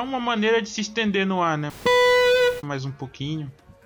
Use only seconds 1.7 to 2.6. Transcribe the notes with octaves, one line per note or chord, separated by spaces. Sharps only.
B4